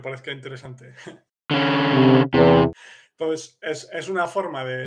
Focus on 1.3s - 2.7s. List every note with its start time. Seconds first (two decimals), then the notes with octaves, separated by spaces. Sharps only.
1.51 D3 C#4
1.93 C3
2.34 E2 C3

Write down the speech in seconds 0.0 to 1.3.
parezca interesante.